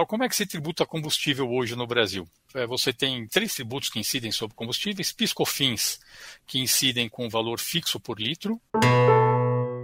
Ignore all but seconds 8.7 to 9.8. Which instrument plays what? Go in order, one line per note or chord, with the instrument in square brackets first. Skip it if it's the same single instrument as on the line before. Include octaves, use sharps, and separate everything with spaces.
[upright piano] A3
[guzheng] B2 [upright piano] B3
[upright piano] A4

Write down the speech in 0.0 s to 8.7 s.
Como é que se tributa combustível hoje no Brasil? É, você tem três tributos que incidem sobre combustíveis, piscofins, que incidem com valor fixo por litro.